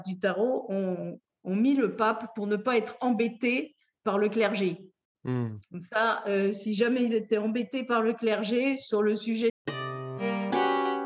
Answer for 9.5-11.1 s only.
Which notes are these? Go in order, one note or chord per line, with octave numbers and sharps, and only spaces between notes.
C3 D5 D#5
G3 A#3 A#4
C#4 F#4 G4 B4 F#5 D6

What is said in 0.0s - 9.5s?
du tarot ont, ont, mis le pape pour ne pas être embêté par le clergé. Comme ça, euh, si jamais ils étaient embêtés par le clergé sur le sujet